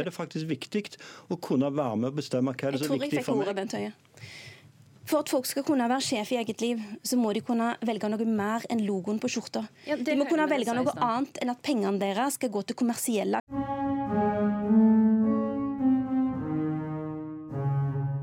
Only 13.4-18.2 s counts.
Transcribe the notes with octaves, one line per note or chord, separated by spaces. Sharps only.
C#4
G#3
A3
C#4
C4
C4
D#3
C#3